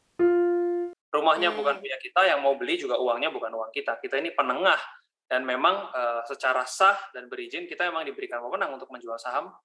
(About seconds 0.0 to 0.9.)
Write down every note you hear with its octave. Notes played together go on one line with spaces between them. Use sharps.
F4